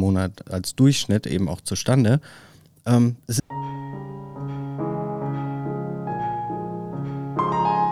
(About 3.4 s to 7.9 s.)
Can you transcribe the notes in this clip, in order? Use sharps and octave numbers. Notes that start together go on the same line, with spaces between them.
C#3 A#5
G3
C#3
E3 G#3
C#3
F3 G#3
A#2 G#5
F3 G#3
C#3
F3 G#3 C6
A#5
G#5